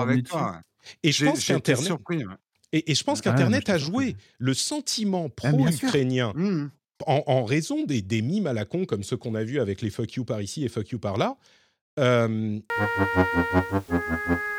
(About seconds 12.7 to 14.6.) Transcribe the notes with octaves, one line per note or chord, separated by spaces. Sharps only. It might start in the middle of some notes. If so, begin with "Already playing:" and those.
Already playing: A#4
G#2
G2
F#2
F2
F#2
G2
F2 G#4
E2
F2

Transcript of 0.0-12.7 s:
avec toi. et je pense qu'Internet surpris. ouais. et, et je pense Ah, moi, qu'Internet j'étais a joué le sentiment Ah, pro-ukrainien Mmh. en, en raison des, des mimes à la con comme ceux qu'on a vus avec les fuck you par ici et fuck you par là, euh,